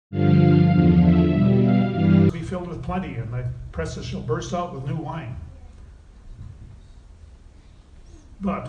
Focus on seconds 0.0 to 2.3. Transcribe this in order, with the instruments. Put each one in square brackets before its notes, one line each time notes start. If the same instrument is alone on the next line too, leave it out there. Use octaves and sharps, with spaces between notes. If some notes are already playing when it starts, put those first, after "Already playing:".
[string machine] G2 D3 F3 F5
E2 D3 F3
E5
B2 G3
F5
G2 E3 G3 F5